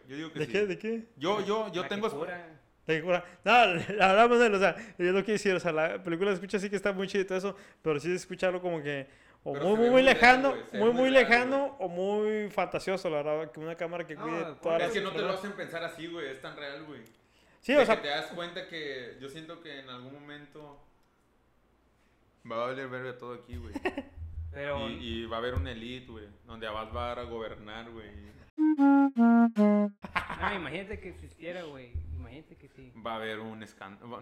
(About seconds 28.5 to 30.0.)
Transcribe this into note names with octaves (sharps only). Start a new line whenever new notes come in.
D#4
C#4
A#3
G#3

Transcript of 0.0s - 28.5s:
Yo digo que ¿De sí. qué? ¿De qué? Yo, yo, yo La tengo. que cura. De cura. No, la verdad, Manuel, o sea, yo no quiero decir, o sea, la película se escucha así que está muy chido y todo eso, pero sí se escucha algo como que, o muy, muy, muy lejano, muy, muy lejano o muy fantasioso, la verdad, que una cámara que cuide por todas Es las que no te lo hacen pensar así, güey. Es tan real, güey. Sí, De o sea, que te das cuenta que yo siento que en algún momento va a valer verga todo aquí, güey. Pero. Y, y va a haber una elite, güey, donde Abad va a gobernar, güey.